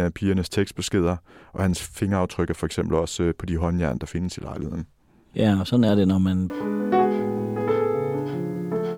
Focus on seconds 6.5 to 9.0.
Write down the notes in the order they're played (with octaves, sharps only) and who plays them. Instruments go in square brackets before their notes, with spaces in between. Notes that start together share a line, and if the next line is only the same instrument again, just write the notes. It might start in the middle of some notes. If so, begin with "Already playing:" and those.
Already playing: [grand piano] D4 B4
G#3
B3
F#4
G#3 G#4
A2
A2
B3 G#4
A4
B3 G#4
C#3
D4
F3
F3
A3 A4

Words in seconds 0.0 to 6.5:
af pigernes tekstbeskeder, og hans fingeraftryk er for eksempel også øh, på de håndjern, der findes i lejligheden. Ja, og sådan er det, når man